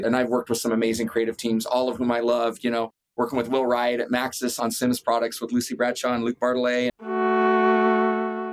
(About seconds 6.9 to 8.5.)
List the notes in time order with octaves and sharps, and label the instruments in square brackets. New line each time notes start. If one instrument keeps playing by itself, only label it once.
[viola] A3 F#4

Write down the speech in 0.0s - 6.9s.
And I've worked with some amazing creative teams, all of whom I love, you know, working with Will Wright at Maxis on Sims products with Lucy Bradshaw and Luke Bartlett